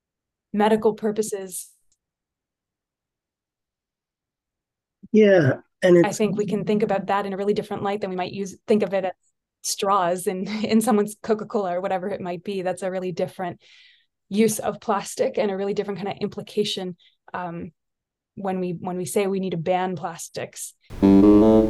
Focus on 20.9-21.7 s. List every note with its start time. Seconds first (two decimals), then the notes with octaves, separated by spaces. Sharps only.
21.02 G2
21.23 G#2
21.42 A2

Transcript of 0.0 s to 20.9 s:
medical purposes yeah and i think we can think about that in a really different light than we might use think of it as straws in in someone's coca-cola or whatever it might be. That's a really different use of plastic and a really different kind of implication um, when we when we say we need to ban plastics.